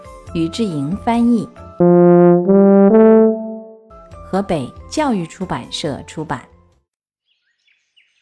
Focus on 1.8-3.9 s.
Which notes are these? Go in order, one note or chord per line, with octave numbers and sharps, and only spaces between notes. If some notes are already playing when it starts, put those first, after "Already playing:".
Already playing: F3
G3
A3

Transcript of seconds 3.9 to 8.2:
河北教育出版社出版。